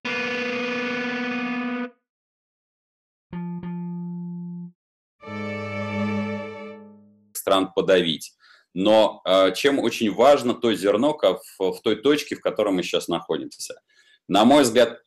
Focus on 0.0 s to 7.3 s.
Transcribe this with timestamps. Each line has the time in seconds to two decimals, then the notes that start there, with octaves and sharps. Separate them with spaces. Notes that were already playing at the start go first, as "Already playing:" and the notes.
0.05 A#3 B3
3.33 F3
3.63 F3
5.24 G#2 A4 D5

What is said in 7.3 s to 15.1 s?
стран подавить. Но э, чем очень важно то зерно в той точке, в которой мы сейчас находимся. На мой взгляд,